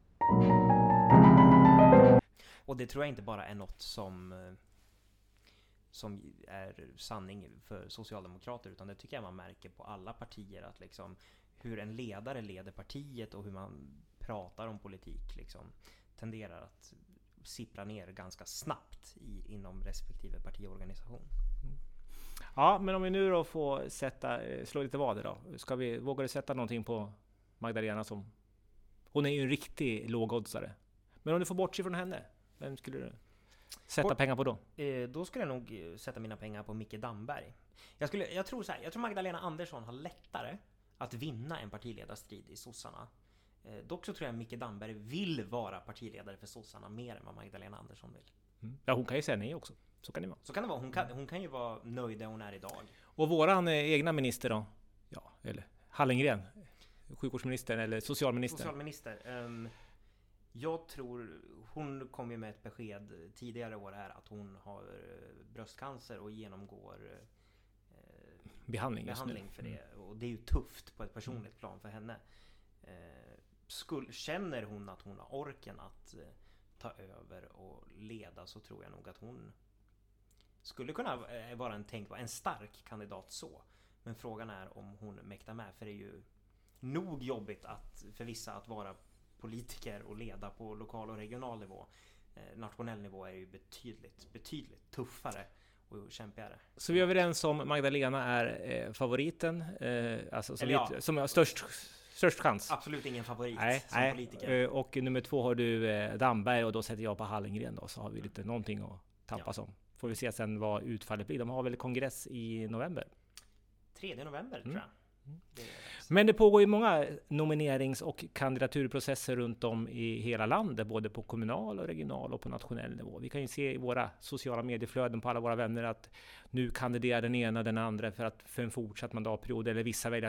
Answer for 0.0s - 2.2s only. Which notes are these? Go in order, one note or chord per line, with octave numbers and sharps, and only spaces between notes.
A#5
B1 A#2 F#3 A#3 B5
A#5
G#5
A5
C#2 C3 F3 G#3 A#5
B5
B5
B5
A5
D#5
B2 G3 B3 C5